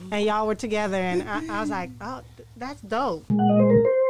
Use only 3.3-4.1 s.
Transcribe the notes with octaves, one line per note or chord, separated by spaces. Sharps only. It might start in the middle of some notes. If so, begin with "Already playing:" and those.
Already playing: A#2 G#3
F#5
D#5
C5
A#4
C5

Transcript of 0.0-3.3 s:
And y'all were together, and I, I was like, oh, that's dope.